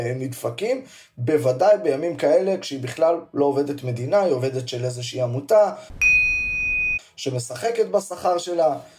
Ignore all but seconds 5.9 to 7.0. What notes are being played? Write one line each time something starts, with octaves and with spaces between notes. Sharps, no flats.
D#7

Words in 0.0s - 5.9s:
נדפקים, בוודאי בימים כאלה כשהיא בכלל לא עובדת מדינה, היא עובדת של איזושהי עמותה